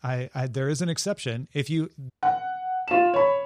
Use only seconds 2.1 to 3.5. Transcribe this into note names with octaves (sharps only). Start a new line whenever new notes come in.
F#5
F4 E7
C#5 B5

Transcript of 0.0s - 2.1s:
I, I there is an exception. If you